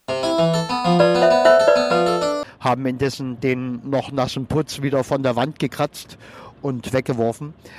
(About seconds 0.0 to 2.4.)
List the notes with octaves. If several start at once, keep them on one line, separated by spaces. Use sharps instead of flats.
C3
E4
E3
A4
B3
F3
F3 B4 D5
B3
C5 E5
B3
A4 C5 E5
A4
B4 D5
B3
F3 B4
A4
D4